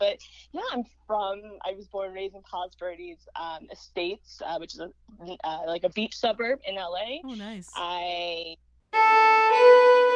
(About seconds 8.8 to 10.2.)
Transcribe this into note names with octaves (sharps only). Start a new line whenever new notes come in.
A4
B4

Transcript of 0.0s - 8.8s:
But yeah, I'm from, I was born and raised in Palos Verdes um, Estates, uh, which is a, uh, like a beach suburb in LA. Oh, nice. I